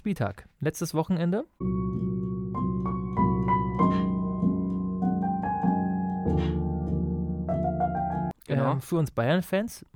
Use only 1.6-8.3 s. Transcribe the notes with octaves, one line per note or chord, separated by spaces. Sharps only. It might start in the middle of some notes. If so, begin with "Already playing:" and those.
Already playing: C2 A#2 F#3 C#6
C2 A#2 F#3
C2 A#2 F#3 C6
C#6
C2 A#2 F#3 B5
B5
F#2 D#3 G#3 C6
F#2 D#3 G#3
F#2 D#3 G#3 F#5
G5
G#5
F#2 D#3 G#3 G#5
D#2 D3 F3 A#3
D#2 D3 F3 A#3
D#2 D3 F3 A#3 E5
F5
F5
G5
D3 F3 A#3 G#5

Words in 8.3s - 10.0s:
Genau. Ähm, für uns Bayern-Fans.